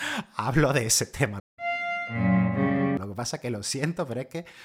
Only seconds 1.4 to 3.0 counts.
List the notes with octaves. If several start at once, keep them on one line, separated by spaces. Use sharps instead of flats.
F5
F#2 A#2
C#3 G3